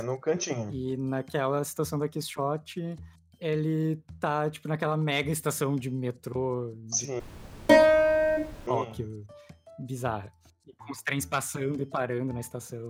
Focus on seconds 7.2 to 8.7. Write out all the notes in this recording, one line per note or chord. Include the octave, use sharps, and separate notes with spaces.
D#4